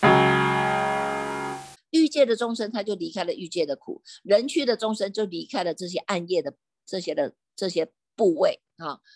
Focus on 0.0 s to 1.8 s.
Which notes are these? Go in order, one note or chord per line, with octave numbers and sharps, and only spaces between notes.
C#2 C#3 F#3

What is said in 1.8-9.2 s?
欲界的众生他就离开了欲界的苦，人区的众生就离开了这些暗夜的这些的这些部位啊。